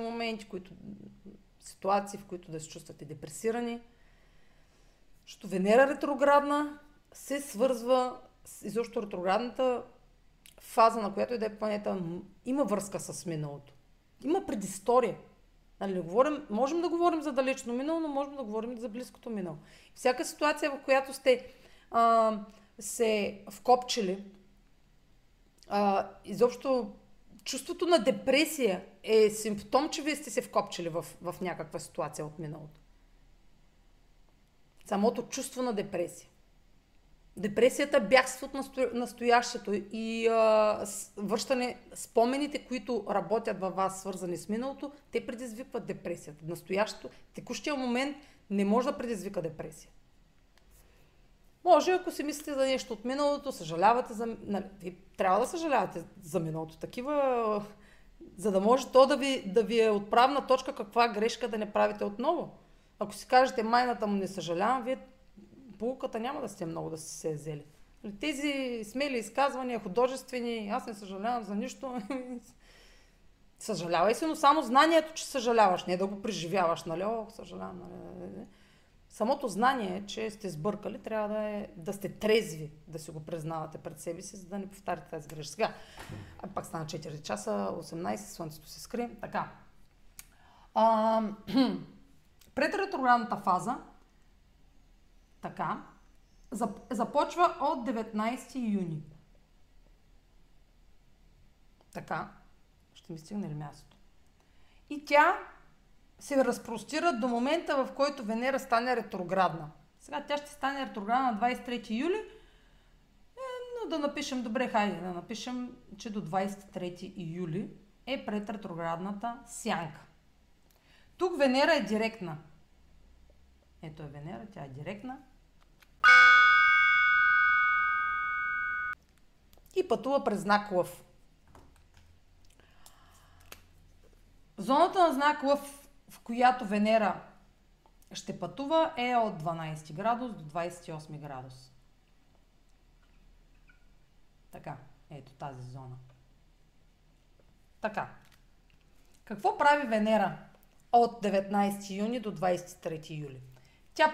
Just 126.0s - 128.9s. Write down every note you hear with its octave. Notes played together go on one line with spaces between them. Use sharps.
D#6 F#6 G6 C#7